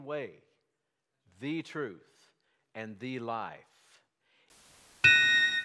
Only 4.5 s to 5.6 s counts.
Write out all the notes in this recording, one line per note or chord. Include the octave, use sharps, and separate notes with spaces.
F#6 A#6 D#7 E7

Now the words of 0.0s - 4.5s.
way, the truth, and the life.